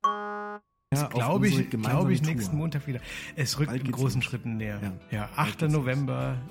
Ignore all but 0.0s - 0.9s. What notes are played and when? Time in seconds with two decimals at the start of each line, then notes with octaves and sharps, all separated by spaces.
0.04 G#3 C#6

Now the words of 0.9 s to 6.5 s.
uns, auf unsere ich, Glaube ich, nächsten Montag wieder. Es rückt in großen Schritten näher. Ja, ja 8. November